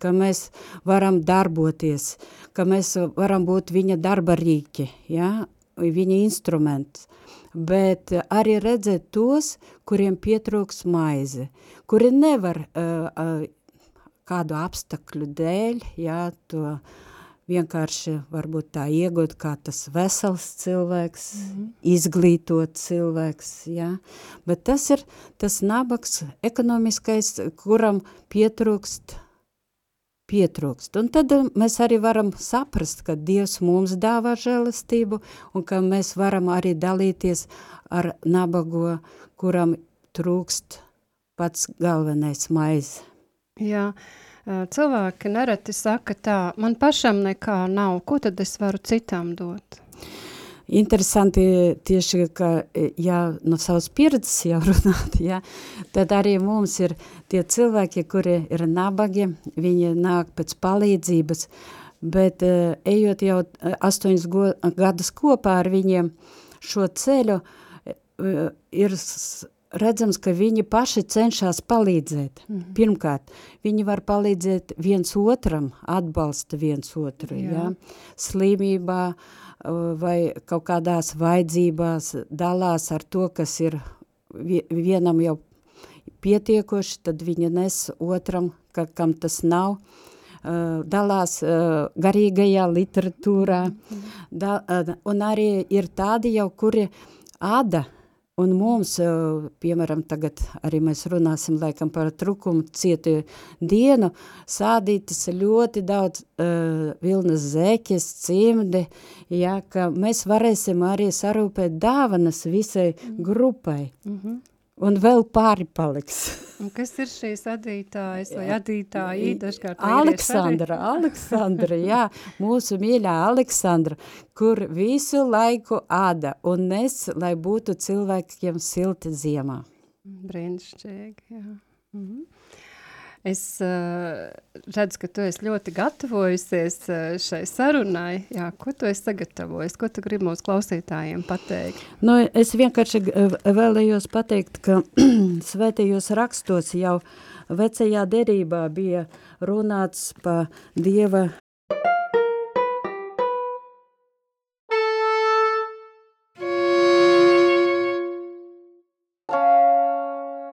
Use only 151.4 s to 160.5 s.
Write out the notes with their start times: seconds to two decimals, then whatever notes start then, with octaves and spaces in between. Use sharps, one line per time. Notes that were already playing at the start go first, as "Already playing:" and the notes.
151.70 D5
151.84 F5
152.14 A#4
152.56 B4
152.84 G4
153.19 B4
154.71 A4
156.40 F4 C#5
159.29 C#4 F5 A5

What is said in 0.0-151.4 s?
ka mēs varam darboties, ka mēs varam būt viņa darba rīki, ja? viņa instruments. Bet arī redzēt tos, kuriem pietrūks maize, kuri nevar uh, uh, kādu apstakļu dēļ, ja, to uh, vienkārši varbūt tā iegūt kā tas vesels cilvēks, mm -hmm. izglītot cilvēks, jā. Bet tas ir tas nabaks ekonomiskais, kuram pietrūkst, pietrūkst. Un tad mēs arī varam saprast, ka Dievs mums dāvā žēlistību un ka mēs varam arī dalīties ar nabago, kuram trūkst pats galvenais maize. Jā, cilvēki nereti saka tā, man pašam nekā nav, ko tad es varu citam dot? Interesanti tieši, ka, ja no savas pieredzes jau runāt, ja, tad arī mums ir tie cilvēki, kuri ir nabagi, viņi nāk pēc palīdzības, bet ejot jau astoņus gadus kopā ar viņiem šo ceļu, ir redzams, ka viņi paši cenšas palīdzēt. Mm -hmm. Pirmkārt, viņi var palīdzēt viens otram, atbalsta viens otru, Jā. ja? slimībā vai kaut kādās vajadzībās dalās ar to, kas ir vienam jau pietiekoši, tad viņa nes otram, ka, kam tas nav, dalās garīgajā literatūrā, -hmm. da, un arī ir tādi jau, kuri ada, Un mums, eh, piemēram, tagad arī mēs runāsim laikam par trukumu cietu dienu, sādītas ļoti daudz uh, vilnas zēķes, cimdi, ja, ka mēs varēsim arī sarūpēt dāvanas visai grupai. Mm -hmm. Un vēl pāri paliks. Un kas ir šīs adītājas vai adītāji? Dažkārt Aleksandra, Aleksandra, jā, mūsu mīļā Aleksandra, kur visu laiku āda un nes, lai būtu cilvēkiem silti ziemā. Brīnišķīgi, jā. Mhm. Es uh, redzu, ka tu esi ļoti gatavojusies uh, šai sarunai. Jā, ko tu esi sagatavojis? Ko tu gribi mūsu klausītājiem pateikt? Nu, es vienkārši vēlējos pateikt, ka svētījos rakstos jau vecajā derībā bija runāts pa Dieva,